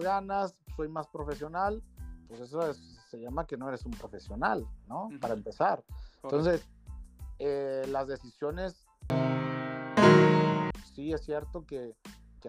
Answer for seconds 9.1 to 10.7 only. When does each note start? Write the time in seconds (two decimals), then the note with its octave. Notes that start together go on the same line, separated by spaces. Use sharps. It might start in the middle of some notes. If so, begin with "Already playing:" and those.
Already playing: C3 D#3
9.97 G#3
10.02 D#3 F#3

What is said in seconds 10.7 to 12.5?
sí es cierto que, que